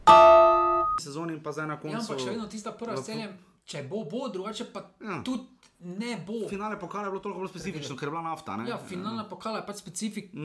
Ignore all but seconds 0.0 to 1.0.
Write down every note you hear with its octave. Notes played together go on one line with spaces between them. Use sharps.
F4 E5 A5 D6 D#6